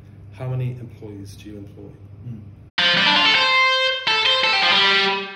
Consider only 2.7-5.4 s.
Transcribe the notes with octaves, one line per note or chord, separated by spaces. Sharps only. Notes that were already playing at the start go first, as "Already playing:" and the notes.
F3
G3
D4
F4
A4
C5
A4
C5
A4
G4
F3
G3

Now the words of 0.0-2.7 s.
how many employees do you employ? Mm.